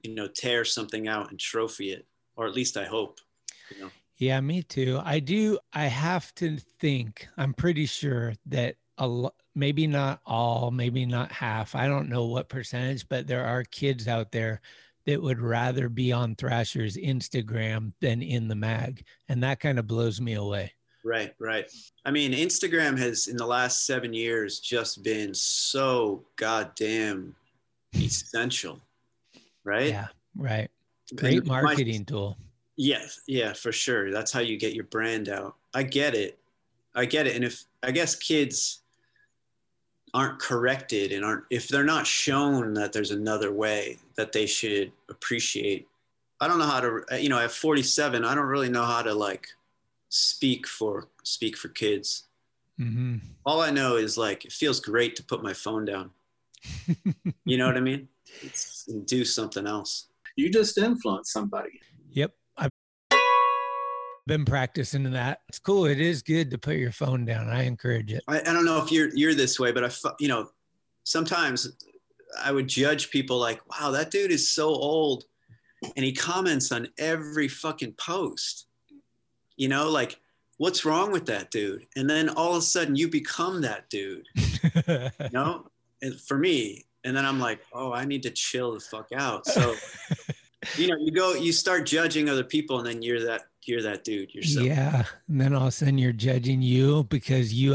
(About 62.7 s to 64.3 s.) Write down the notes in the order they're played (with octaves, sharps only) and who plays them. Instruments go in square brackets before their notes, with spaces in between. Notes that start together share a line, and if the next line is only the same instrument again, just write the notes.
[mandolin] B4 C#5